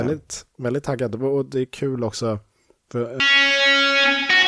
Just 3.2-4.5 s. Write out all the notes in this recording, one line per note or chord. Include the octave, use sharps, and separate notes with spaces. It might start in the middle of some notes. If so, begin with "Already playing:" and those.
Already playing: C#4
F#4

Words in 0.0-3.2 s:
jag. väldigt, Väldigt taggad. Och det är kul också, för